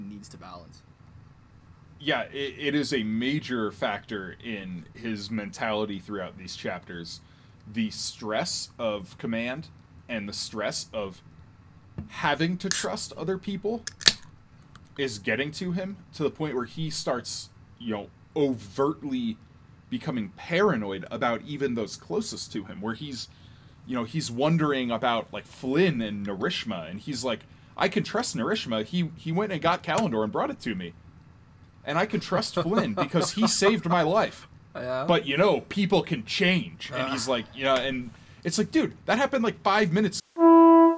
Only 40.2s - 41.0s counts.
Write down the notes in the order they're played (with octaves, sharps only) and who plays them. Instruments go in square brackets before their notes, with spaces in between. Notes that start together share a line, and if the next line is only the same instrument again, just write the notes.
[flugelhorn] E4